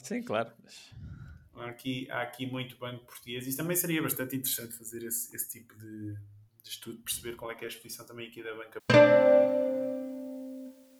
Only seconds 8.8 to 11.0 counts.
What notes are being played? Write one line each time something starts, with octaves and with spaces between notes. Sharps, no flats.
C4 D4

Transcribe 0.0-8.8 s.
Sim, claro. Há aqui, há aqui muito banco português e também seria bastante interessante fazer esse, esse tipo de, de, estudo, perceber qual é que é a exposição também aqui da banca